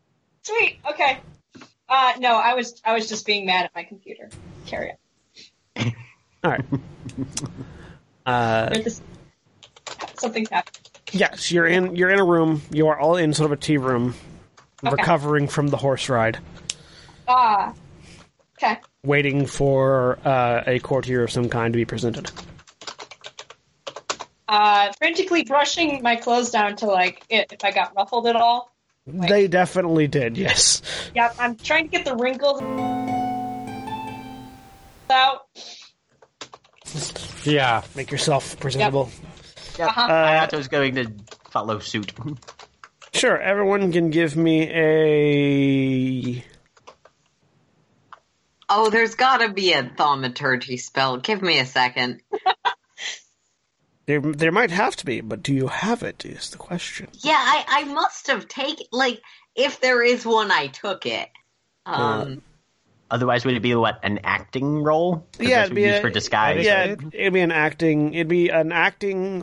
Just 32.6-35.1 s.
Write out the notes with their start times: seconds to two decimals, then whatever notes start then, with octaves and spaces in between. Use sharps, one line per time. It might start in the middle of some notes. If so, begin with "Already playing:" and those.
Already playing: B2 A3 C4
32.78 F#5
33.07 F#5
33.67 G5
33.87 A5
34.07 G5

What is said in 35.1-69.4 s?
out. Yeah. Make yourself presentable. Yep. Uh-huh. Hayato's going to follow suit. Sure. Everyone can give me a. Oh, there's gotta be a thaumaturgy spell. Give me a second. There, there might have to be, but do you have it? Is the question. Yeah, I, I must have taken, like, if there is one, I took it. Um, Otherwise, would it be what an acting role? Yeah, it'd be we use a- for disguise. Yeah, it'd, it'd be an acting. It'd be an acting